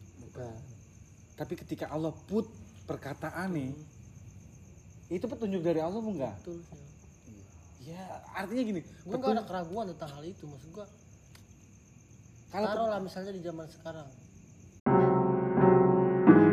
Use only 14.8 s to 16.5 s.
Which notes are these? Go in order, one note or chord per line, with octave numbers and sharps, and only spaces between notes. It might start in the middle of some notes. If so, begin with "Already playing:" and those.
C#2 C3 F#3
C#2 C3 F#3
G#2 E3 G#3